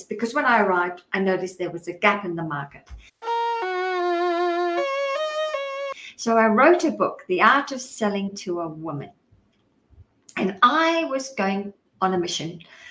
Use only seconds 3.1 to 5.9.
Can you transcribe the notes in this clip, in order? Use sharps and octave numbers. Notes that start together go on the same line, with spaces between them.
A#4
F#4
F4
C#5
D#5
C#5